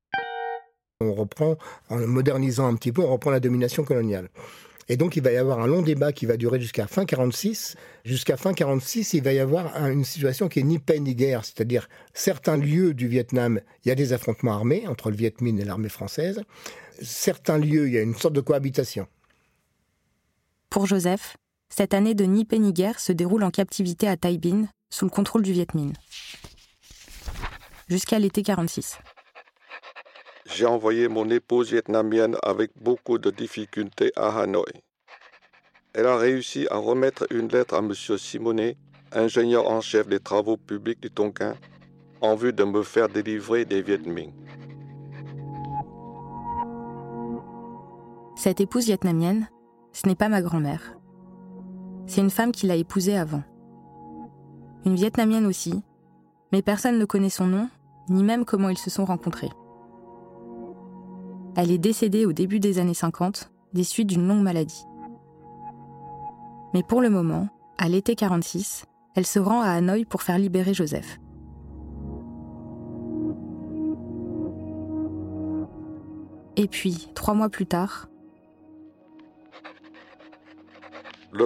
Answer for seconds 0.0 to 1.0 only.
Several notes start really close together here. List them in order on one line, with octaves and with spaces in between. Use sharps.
G5 A#4 F#5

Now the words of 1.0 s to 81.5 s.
on reprend, en modernisant un petit peu, on reprend la domination coloniale. Et donc, il va y avoir un long débat qui va durer jusqu'à fin 46. Jusqu'à fin 46, il va y avoir une situation qui est ni paix ni guerre. C'est-à-dire, certains lieux du Vietnam, il y a des affrontements armés entre le Viet Minh et l'armée française. Certains lieux, il y a une sorte de cohabitation. Pour Joseph, cette année de ni paix ni guerre se déroule en captivité à Tai Binh, sous le contrôle du Viet Minh. Jusqu'à l'été 46. J'ai envoyé mon épouse vietnamienne avec beaucoup de difficultés à Hanoï. Elle a réussi à remettre une lettre à M. Simonet, ingénieur en chef des travaux publics du Tonkin, en vue de me faire délivrer des Viet Minh. Cette épouse vietnamienne, ce n'est pas ma grand-mère. C'est une femme qui l'a épousée avant. Une vietnamienne aussi, mais personne ne connaît son nom, ni même comment ils se sont rencontrés. Elle est décédée au début des années 50 des suites d'une longue maladie. Mais pour le moment, à l'été 46, elle se rend à Hanoï pour faire libérer Joseph. Et puis, trois mois plus tard, Le